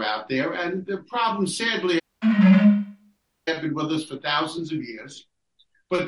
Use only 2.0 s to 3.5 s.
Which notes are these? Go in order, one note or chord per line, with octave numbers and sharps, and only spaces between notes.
A3
G#3
F#3
G#3